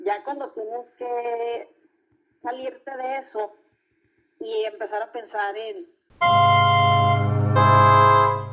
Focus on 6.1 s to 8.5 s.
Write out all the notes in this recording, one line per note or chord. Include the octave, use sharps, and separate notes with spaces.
G#2 C3 F5 C6
E4 G#4 C5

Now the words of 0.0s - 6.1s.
Ya cuando tienes que salirte de eso y empezar a pensar en